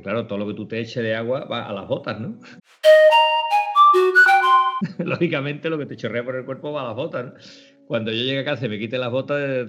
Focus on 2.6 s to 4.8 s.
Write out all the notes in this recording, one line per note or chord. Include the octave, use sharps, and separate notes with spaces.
D#5
A#5
G#5
D6
F#4
F#6
G5
C6